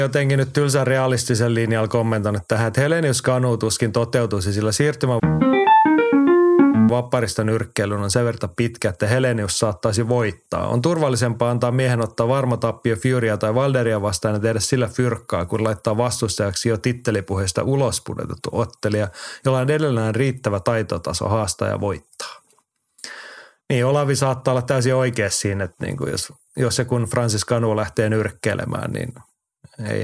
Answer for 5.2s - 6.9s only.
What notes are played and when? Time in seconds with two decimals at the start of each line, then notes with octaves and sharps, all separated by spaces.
5.23 D#2
5.42 C4
5.53 G4
5.67 A5
5.85 D#4
5.98 A#4
6.12 C#4
6.27 F4
6.59 C#4
6.74 A2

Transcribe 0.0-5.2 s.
jotenkin nyt tylsän realistisen linjalla kommentoinut tähän, että Helenius Kanu tuskin toteutuisi, sillä siirtymä